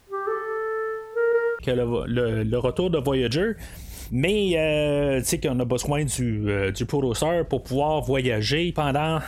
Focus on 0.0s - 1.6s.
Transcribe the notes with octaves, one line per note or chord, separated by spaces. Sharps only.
G4
A4
A#4
A#4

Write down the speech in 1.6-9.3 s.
que le, retour de Voyager. Mais euh, tu sais qu'on a besoin du, euh, du Protostar pour pouvoir voyager pendant